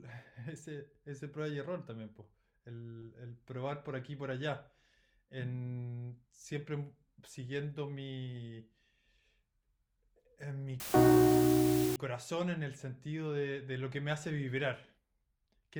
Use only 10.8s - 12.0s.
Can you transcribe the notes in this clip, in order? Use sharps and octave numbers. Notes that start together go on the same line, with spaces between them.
C2 B2 D#4 F#4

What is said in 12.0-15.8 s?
corazón en el sentido de, lo que me hace vibrar. ¿Qué